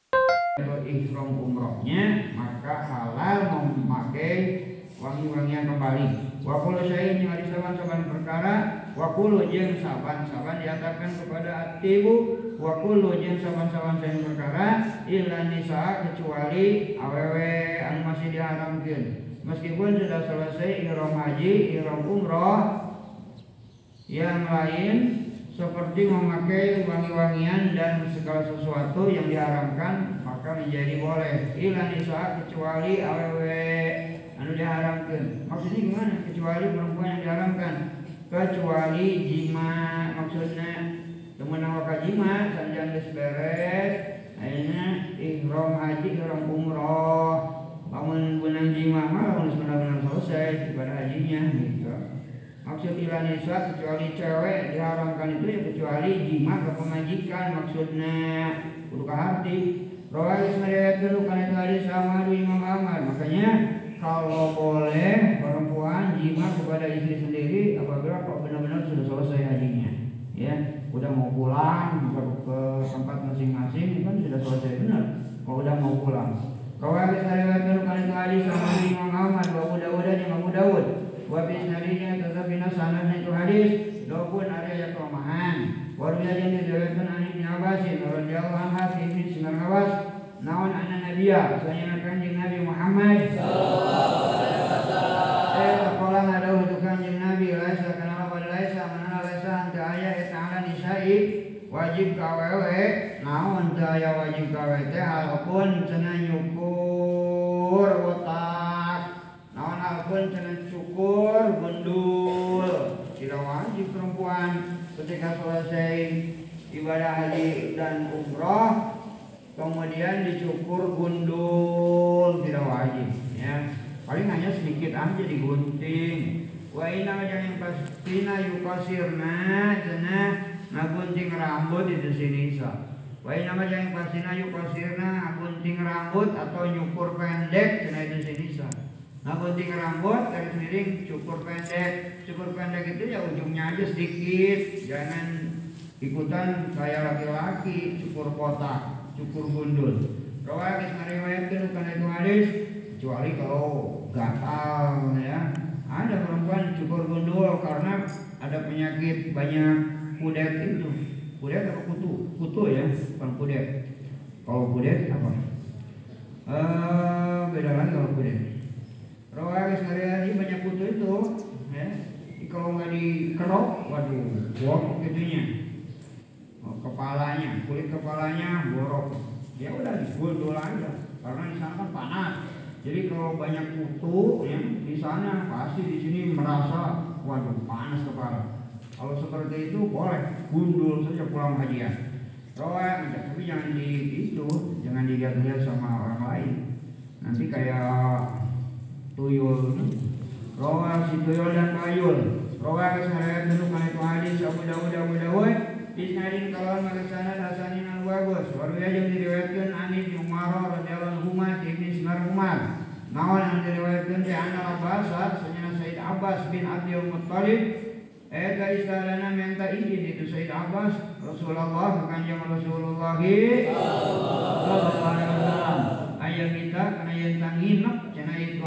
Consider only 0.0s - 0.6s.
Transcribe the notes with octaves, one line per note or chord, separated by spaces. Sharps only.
C5
F5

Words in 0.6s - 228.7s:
atau ihram umrohnya maka halal memakai wangi-wangian kembali. Wakulu saya yang hadis saban-saban perkara wakulu jeng saban-saban diatakan kepada atibu wakulu jeng saban-saban saya perkara illa nisa kecuali awewe anu masih diharamkan. Meskipun sudah selesai ihram haji ihram umroh yang lain seperti memakai wangi-wangian dan segala sesuatu yang diharamkan maka menjadi boleh. Illa nisa kecuali awewe anu diharamkan. Maksudnya gimana? Kecuali perempuan yang diharamkan. Kecuali jima maksudnya temen awak jima sanjang geus beres akhirnya ihram haji ihram umroh. Bangun benang jima mah lamun benar-benar selesai ibadah hajinya gitu maksud ilah nisa kecuali cewek diharamkan itu ya kecuali jima ke pemajikan maksudnya. Kudu hati. Rawai Ismail karena itu hadis sama Imam Ahmad. Makanya kalau boleh perempuan jima kepada istri sendiri apabila kok benar-benar sudah selesai hajinya ya. Udah mau pulang ke, ke tempat masing-masing kan sudah selesai benar. Kalau udah mau pulang. Kau habis riwayatkan kali kali sama Imam Ahmad wa Abu Dawud dan Imam Dawud wa bi isnadinya tetapi sanadnya itu hadis. Dokun ada yang kelemahan. Warga yang diriwayatkan an Ibnu Abbas radhiyallahu anhu fi Sinar Awas naon anna nabiya saya kanjeng Nabi Muhammad. Sallallahu alaihi wasallam. eh kala ngadaw kanjeng Nabi. Laisa kana apa laisa mana laisa anta aya ta'ala nisai. Wajib kawewe naon aya wajib kawe teh? Alpun cenah nyukur otak naon alpun cenah cukur gundul. Tidak wajib perempuan ketika selesai ibadah haji dan umroh kemudian dicukur gundul. Tidak wajib ya. Paling hanya sedikit aja digunting. Wa ina yang pastina yukasirna cenah ngagunting rambut itu sini so wa ina yang pastina yukasirna ngagunting rambut atau nyukur pendek cenah itu sini so ngagunting rambut dari miring cukur pendek cukur pendek itu ya ujungnya aja sedikit jangan ikutan kayak laki-laki cukur kotak cukur gundul Rawat hadis meriwayatkan bukan itu hadis kecuali kalau gatal ya ada perempuan cukur gundul karena ada penyakit banyak kudet itu. Kudet apa kutu? Kutu ya, bukan kudet. Kalau kudet apa? Eh, beda lagi kalau kudet. Rawagis hari-hari banyak kutu itu, ya. Kalau nggak dikerok, waduh, borok gitunya. Oh, kepalanya, kulit kepalanya borok. Ya udah digundul aja, karena di sana kan panas. Jadi kalau banyak kutu ya di sana pasti di sini merasa waduh panas kepala. Kalau seperti itu boleh gundul saja pulang hajian. Roa, tapi jangan di itu, jangan dilihat-lihat sama orang lain. Nanti kayak tuyul. Roa si tuyul dan kayul. Roa keseharian dulu kan itu hadis Abu Dawud Abu Dawud. Isnadin kalau sana hasanin al bagus. Waru ya yang diriwayatkan Anis Umar radhiyallahu anhu ibn Ismar Umar. Nawan yang diriwayatkan di anak Abbas Senyana Said Abbas bin Abdul Muttalib Eta istilahnya minta izin itu Said Abbas Rasulullah kanjeng Rasulullah Sallallahu alaihi wasallam Ayah minta karena yang nginep Cina itu